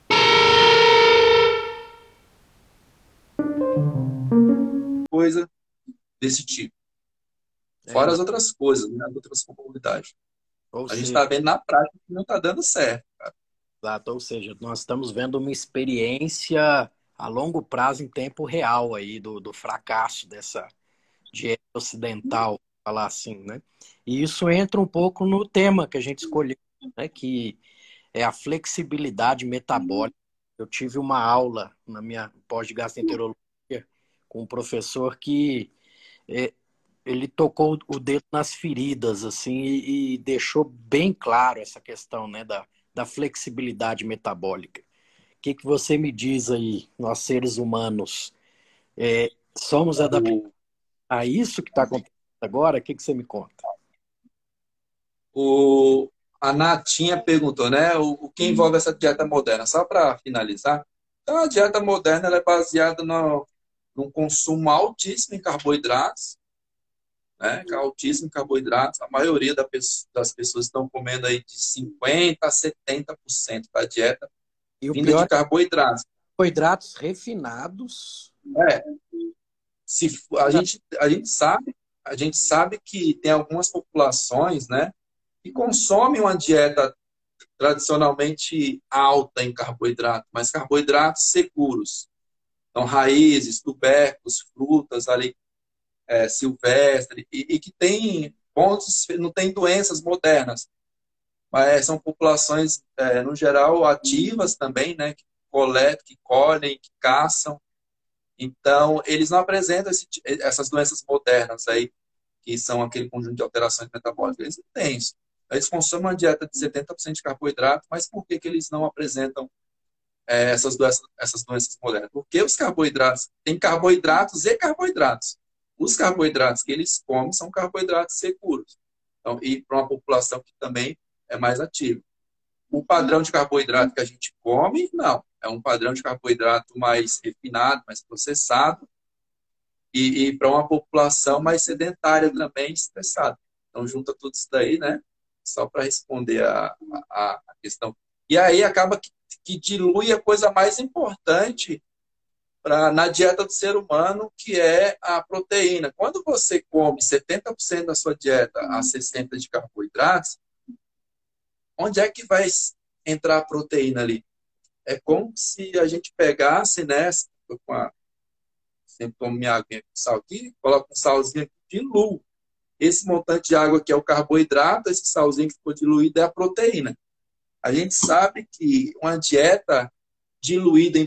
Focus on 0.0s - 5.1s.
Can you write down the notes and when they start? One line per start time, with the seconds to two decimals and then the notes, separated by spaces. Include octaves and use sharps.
0.11 A4 A#4
3.39 D4
3.61 C5
3.77 D3
3.95 C3
4.32 A#3
4.49 C#4